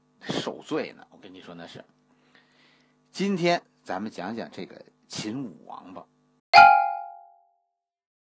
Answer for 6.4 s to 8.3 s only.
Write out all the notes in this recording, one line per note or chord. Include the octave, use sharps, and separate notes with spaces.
F5 G5 G#5 F6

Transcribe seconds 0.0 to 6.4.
受罪呢。我跟你说那是。今天咱们讲讲这个秦武王吧，